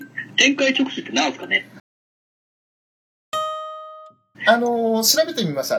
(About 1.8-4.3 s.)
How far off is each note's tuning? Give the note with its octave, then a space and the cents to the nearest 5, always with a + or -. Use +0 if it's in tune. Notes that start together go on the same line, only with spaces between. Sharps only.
D#5 +5